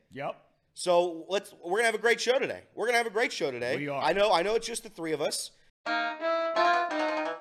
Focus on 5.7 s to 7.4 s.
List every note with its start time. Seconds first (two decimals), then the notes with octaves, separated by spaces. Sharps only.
5.86 A#3 D#4
6.21 E4
6.56 A3 F4
6.65 A#3
6.73 B3
6.91 G3 D#4
6.99 F#3
7.08 F3
7.17 D#3
7.25 E3